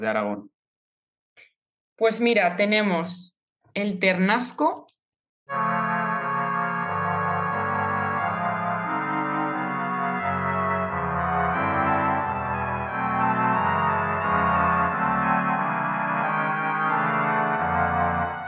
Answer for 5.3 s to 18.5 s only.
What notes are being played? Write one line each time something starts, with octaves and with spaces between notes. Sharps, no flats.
C#3 F3 A3 C#5
C#3 F3 A#3
G2 D3 F3
G2 D3 G3 A#3
A2 F3 G#3 F5
D3 G3 C4 D#4
C#3 F#3 B3
F#2 C#3 F#3 E5
E2 C#3 F3
F#5
F#2 D3 G3 C4 E4 G5
A5
E2 B2 G3 A5
G#5
B2 F#3 A3 C4 G5
A5
F#2 C#3 E3 G#3 A#5
A5
E2 C#3 F3 G#3 C#4 A#5
A5
D3 F#3 A3 C4 A5
G#5
C#3 E3 G3 A#3 D4
D#3 G#3 C#4 G5
G5
C#3 E3 A3 D4 F5
F#5
F2 D3 F3 A#3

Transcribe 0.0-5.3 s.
de Aragón? Pues mira, tenemos el ternasco,